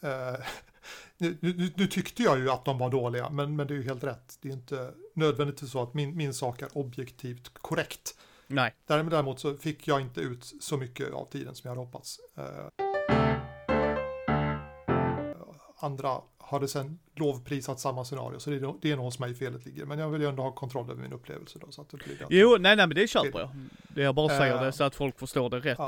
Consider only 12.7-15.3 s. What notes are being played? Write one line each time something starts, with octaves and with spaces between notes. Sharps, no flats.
G4
D5
D2 C3 A3
D2 D3 A3 C5
D5
C5
D2 D3 A3
G1 F2 C3 A3 A4
D4